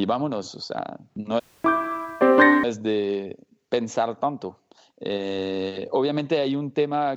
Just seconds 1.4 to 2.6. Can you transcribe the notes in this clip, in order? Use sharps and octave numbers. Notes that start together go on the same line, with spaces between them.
E4 D6 G6
C4 G4 C5 D5
D4 C6 G6 A6 A#6 C#7